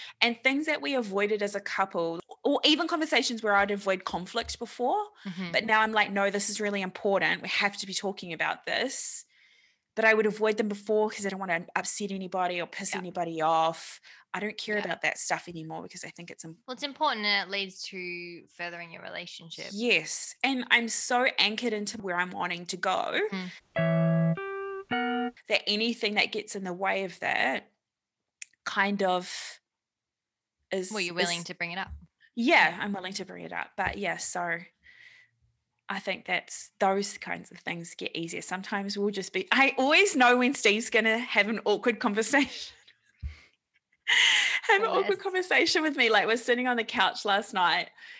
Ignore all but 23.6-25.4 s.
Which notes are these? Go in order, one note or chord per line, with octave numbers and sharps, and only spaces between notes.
E3 C#5 E5
G4
B3 A#4 F#5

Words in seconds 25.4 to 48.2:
that anything that gets in the way of that kind of is. Well, you're willing is, to bring it up. Yeah, I'm willing to bring it up. But yeah, so I think that's those kinds of things get easier. Sometimes we'll just be, I always know when Steve's going to have an awkward conversation. have yes. an awkward conversation with me. Like we're sitting on the couch last night